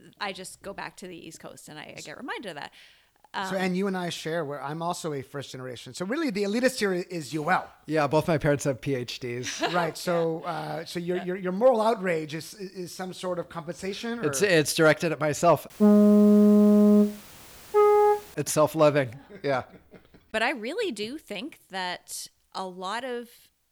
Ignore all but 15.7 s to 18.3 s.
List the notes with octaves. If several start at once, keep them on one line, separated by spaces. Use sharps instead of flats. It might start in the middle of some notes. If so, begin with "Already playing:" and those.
G#3
G#4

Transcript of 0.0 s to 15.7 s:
i just go back to the east coast and I, I get reminded of that so, and you and I share where I'm also a first generation. So, really, the elitist here is Yoel. Yeah, both my parents have PhDs. right. So, uh, so your, your your moral outrage is is some sort of compensation. Or? It's it's directed at myself.